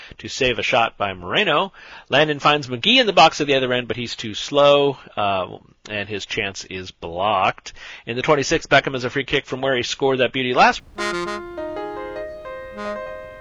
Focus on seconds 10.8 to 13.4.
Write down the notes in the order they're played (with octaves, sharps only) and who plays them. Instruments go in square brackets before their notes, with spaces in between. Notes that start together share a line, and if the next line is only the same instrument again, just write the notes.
[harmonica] G#3 [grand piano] F4
[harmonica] F3
G#3
[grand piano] D#4
G#4
C5
D#5
C5
[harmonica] G#3
[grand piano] D#5
C5
D#5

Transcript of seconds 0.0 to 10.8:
to save a shot by Moreno. Landon finds Magee in the box at the other end, but he's too slow, uh, and his chance is blocked. In the 26th, Beckham has a free kick from where he scored that beauty last